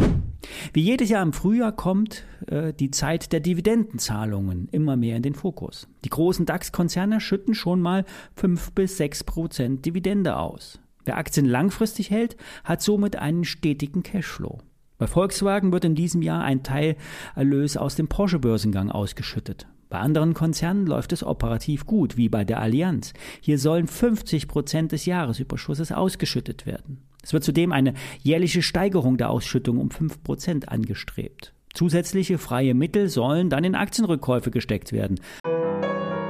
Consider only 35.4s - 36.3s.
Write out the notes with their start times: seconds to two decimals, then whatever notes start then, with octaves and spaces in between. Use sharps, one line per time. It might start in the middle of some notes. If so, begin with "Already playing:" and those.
35.44 E3 B4
35.63 G2
35.81 G2 C#5
36.01 E3
36.11 A#4